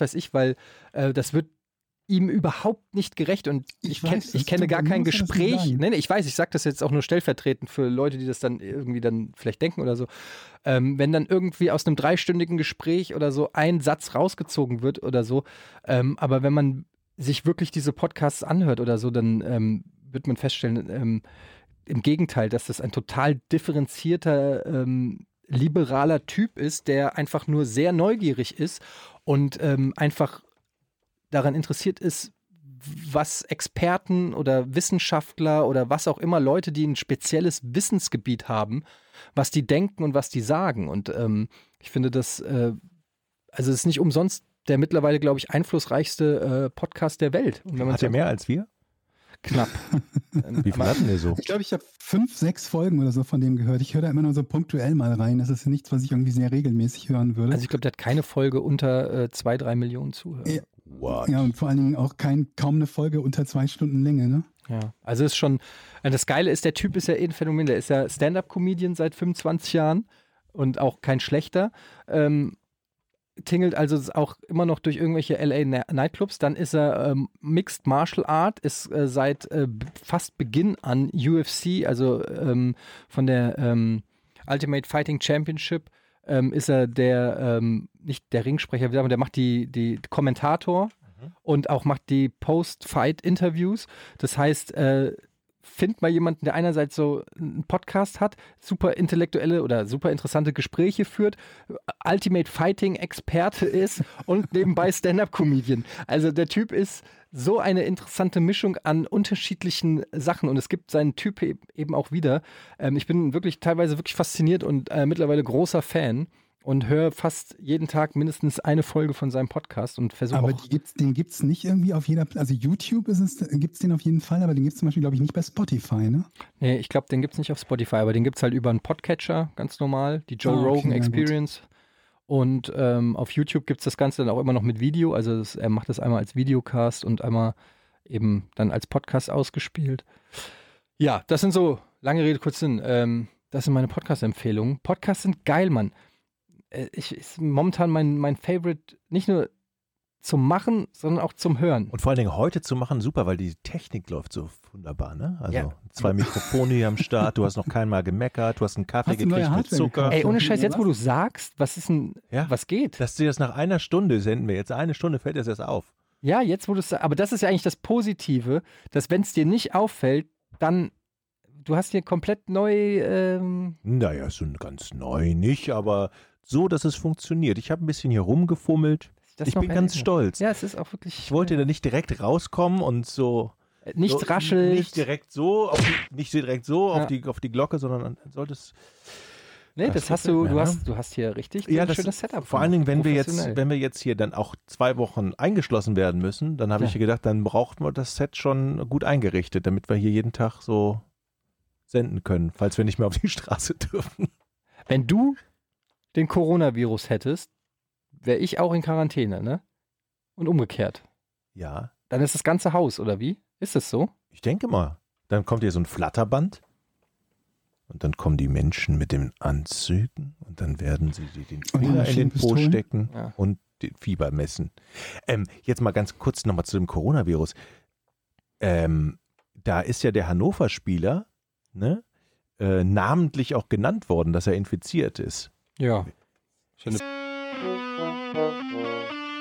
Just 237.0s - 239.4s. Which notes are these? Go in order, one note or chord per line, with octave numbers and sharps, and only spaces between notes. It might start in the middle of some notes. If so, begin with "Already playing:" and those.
Already playing: C#4
C4
F#3 B3
E3
D#3 B3
C4
A#2
C#4
D4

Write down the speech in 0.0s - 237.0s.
weiß ich, weil äh, das wird ihm überhaupt nicht gerecht und ich, Ich weiß, ich kenne gar kein Gespräch. Nee, nee, ich weiß, ich sage das jetzt auch nur stellvertretend für Leute, die das dann irgendwie dann vielleicht denken oder so. Ähm, wenn dann irgendwie aus einem dreistündigen Gespräch oder so ein Satz rausgezogen wird oder so, ähm, aber wenn man sich wirklich diese Podcasts anhört oder so, dann ähm, wird man feststellen, ähm, im Gegenteil, dass das ein total differenzierter, ähm, liberaler Typ ist, der einfach nur sehr neugierig ist und ähm, einfach daran interessiert ist, was Experten oder Wissenschaftler oder was auch immer Leute, die ein spezielles Wissensgebiet haben, was die denken und was die sagen. Und ähm, ich finde das, äh, also es ist nicht umsonst der mittlerweile, glaube ich, einflussreichste äh, Podcast der Welt. Hat er mehr als wir? Knapp. Wie viel hatten wir so? Ich glaube, ich habe fünf, sechs Folgen oder so von dem gehört. Ich höre da immer nur so punktuell mal rein. Das ist nichts, was ich irgendwie sehr regelmäßig hören würde. Also ich glaube, der hat keine Folge unter äh, zwei, drei Millionen Zuhörer. Ja. What? ja, und vor allen Dingen auch kein, kaum eine Folge unter zwei Stunden Länge, ne? Ja, also ist schon, äh, das Geile ist, der Typ ist ja eh ein Phänomen, der ist ja Stand-Up-Comedian seit 25 Jahren und auch kein schlechter. Ähm, tingelt also auch immer noch durch irgendwelche LA Nightclubs. Dann ist er ähm, Mixed Martial Art, ist äh, seit äh, fast Beginn an UFC, also ähm, von der ähm, Ultimate Fighting Championship, ähm, ist er der, ähm, nicht der Ringsprecher, wir, der macht die, die Kommentator und auch macht die Post-Fight-Interviews. Das heißt, äh, find mal jemanden, der einerseits so einen Podcast hat, super intellektuelle oder super interessante Gespräche führt, Ultimate Fighting Experte ist und nebenbei Stand-up-Comedian. Also der Typ ist so eine interessante Mischung an unterschiedlichen Sachen und es gibt seinen Typ e- eben auch wieder. Ähm, ich bin wirklich teilweise wirklich fasziniert und äh, mittlerweile großer Fan und höre fast jeden Tag mindestens eine Folge von seinem Podcast und versuche Aber gibt's, den gibt's nicht irgendwie auf jeder, also YouTube ist es, den auf jeden Fall, aber den gibt's zum Beispiel, glaube ich, nicht bei Spotify, ne? Nee, ich glaube, den gibt's nicht auf Spotify, aber den gibt's halt über einen Podcatcher, ganz normal, die Joe Ah, okay, Rogan ja, gut. Experience. Und ähm, auf YouTube gibt's das Ganze dann auch immer noch mit Video. Also das, er macht das einmal als Videocast und einmal eben dann als Podcast ausgespielt. Ja, das sind so, lange Rede, kurz Sinn. Ähm, das sind meine Podcast-Empfehlungen. Podcasts sind geil, Mann. Äh, ich, ist momentan mein, mein Favorite, nicht nur zum Machen, sondern auch zum Hören. Und vor allen Dingen heute zu machen, super, weil die Technik läuft so wunderbar, ne? Also Ja. zwei Mikrofone hier am Start, du hast noch keinmal gemeckert, du hast einen Kaffee Hast du gekriegt mit Zucker. Ey, ohne Scheiß, jetzt wo du sagst, was ist denn, Ja. was geht? Dass dir das nach einer Stunde senden wir jetzt eine Stunde fällt das erst auf. Ja, jetzt wo du es sagst, aber das ist ja eigentlich das Positive, dass wenn es dir nicht auffällt, dann, du hast hier komplett neu, ähm, Naja, so ganz neu nicht, aber so, dass es funktioniert. Ich habe ein bisschen hier rumgefummelt. ich bin ganz stolz. Ja, es ist auch wirklich, Ich wollte da nicht direkt rauskommen und so äh, nicht so, raschelt. Nicht direkt so, auf die, nicht direkt so Ja. auf, die, auf die Glocke, sondern solltest. nee, das das hast du, du hast, du hast hier richtig Ja, ein das, schönes Setup. vor allen Dingen, wenn wir jetzt, wenn wir jetzt hier dann auch zwei Wochen eingeschlossen werden müssen, dann habe Ja. ich gedacht, dann braucht man das Set schon gut eingerichtet, damit wir hier jeden Tag so senden können, falls wir nicht mehr auf die Straße dürfen. Wenn du den Coronavirus hättest, wäre ich auch in Quarantäne, ne? Und umgekehrt. Ja, Dann ist das ganze Haus, oder wie? Ist es so? ich denke mal. Dann kommt hier so ein Flatterband und dann kommen die Menschen mit den Anzügen und dann werden sie den Finger in den Po stecken Ja. und den Fieber messen. Ähm, jetzt mal ganz kurz nochmal zu dem Coronavirus. Ähm, da ist ja der Hannover-Spieler ne, äh, namentlich auch genannt worden, dass er infiziert ist. Ja. Ist